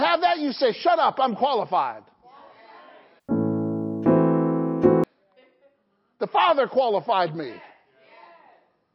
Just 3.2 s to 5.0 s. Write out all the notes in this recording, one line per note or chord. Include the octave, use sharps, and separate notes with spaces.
A2 E3 A3 C#4
E3 A3 C4 F#4
E3 A3 C4 F#4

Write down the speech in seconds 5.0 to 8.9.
The Father qualified me.